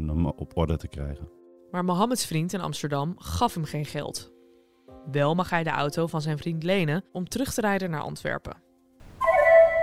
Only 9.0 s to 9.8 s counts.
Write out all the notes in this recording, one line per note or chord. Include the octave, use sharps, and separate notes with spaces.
C6
E5
F#5
D5
E5